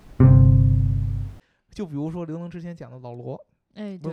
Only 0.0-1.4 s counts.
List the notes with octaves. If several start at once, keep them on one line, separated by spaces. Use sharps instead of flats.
G1 C3